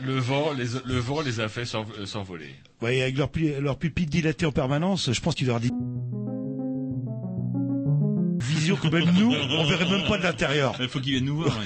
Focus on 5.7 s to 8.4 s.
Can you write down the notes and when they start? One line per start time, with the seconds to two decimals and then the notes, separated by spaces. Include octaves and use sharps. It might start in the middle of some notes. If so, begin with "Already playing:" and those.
Already playing: B3
5.80 B2
5.95 B2
6.12 G#3
6.27 C4
6.43 C#3
6.59 C4
6.75 C#3
6.91 B2
7.06 A3
7.23 F#3
7.37 B2
7.54 C#4
7.69 C#4
7.86 D3
8.01 G#3
8.17 F3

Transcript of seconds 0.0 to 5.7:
Le vent, les, le vent les a fait euh, s'envoler. Ouais, avec leur, pu- leur pupille dilatée en permanence, je pense qu'il doit y avoir